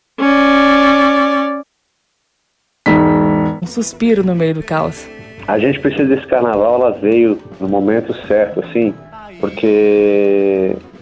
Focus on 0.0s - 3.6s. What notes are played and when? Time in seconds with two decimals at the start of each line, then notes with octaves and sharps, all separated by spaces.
0.20 C#4 D5
2.86 E1 G#2 B6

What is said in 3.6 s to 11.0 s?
Um suspiro no meio do caos. A gente precisa desse carnaval, ela veio no momento certo, assim, porque